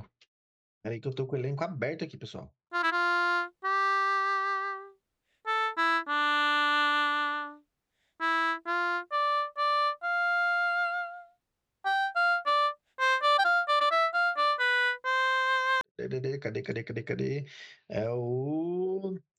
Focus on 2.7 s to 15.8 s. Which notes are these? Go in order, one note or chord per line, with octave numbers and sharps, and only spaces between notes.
F4
E4
F4
G4
A4
E4
D4
E4
F4
D5
D5
F5
G5
F5
D5
C5
D5
G5
F5
D5
D5
E5
F5
D5
B4
C5